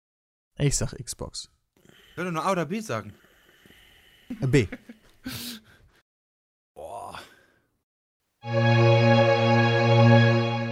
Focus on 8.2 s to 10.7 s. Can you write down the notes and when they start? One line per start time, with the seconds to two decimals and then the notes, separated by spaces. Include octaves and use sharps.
8.40 A#2 C#5 G#5